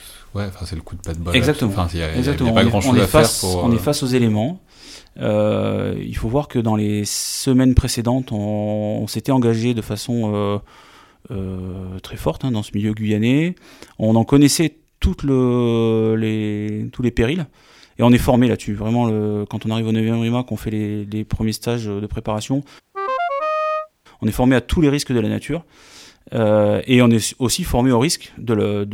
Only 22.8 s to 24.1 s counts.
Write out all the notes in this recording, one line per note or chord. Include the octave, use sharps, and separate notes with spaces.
G4
C5
F5
C#5
D#5